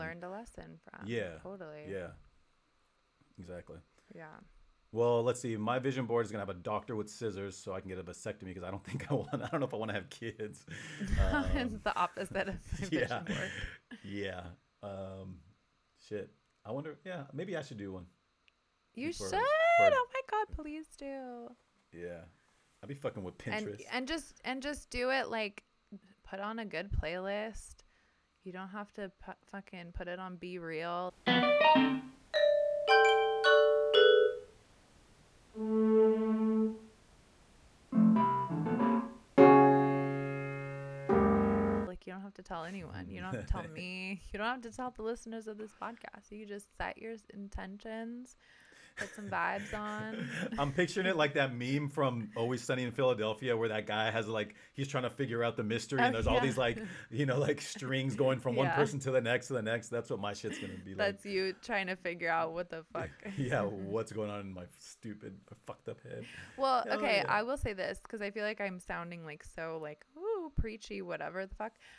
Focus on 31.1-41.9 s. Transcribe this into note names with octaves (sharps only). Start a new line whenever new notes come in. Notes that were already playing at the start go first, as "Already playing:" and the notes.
F2 B3
D5
D#5 A#5
D3 C4
D5 D#5
A4 G5 C6 G6 G7
D7 G7
A4 D5 C#6 F#6
G#4 A4 B4
A3
F3 A3 C4
C2 G4 E5 B5
G#2 D3 E3
D2 A#2 F3 B3 A4
A#3 C4 G4 A4 C#5 B5
C#3 C#4 F#4 G#4
F#1 C#2 G4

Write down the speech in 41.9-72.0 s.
like you don't have to tell anyone. You don't have to tell me. You don't have to tell the listeners of this podcast. You just set your intentions put some vibes on. I'm picturing it like that meme from Always Sunny in Philadelphia where that guy has like he's trying to figure out the mystery and oh, there's yeah. all these like you know like strings going from yeah. one person to the next to the next. That's what my shit's gonna be like. That's you trying to figure out what the fuck. yeah, what's going on in my stupid fucked up head. Well, Hell okay, yeah. I will say this because I feel like I'm sounding like so like ooh preachy whatever the fuck.